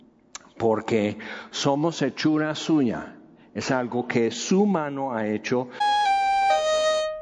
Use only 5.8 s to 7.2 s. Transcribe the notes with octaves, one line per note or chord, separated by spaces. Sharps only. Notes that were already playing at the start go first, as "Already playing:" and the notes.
Already playing: G#5
G5
D#5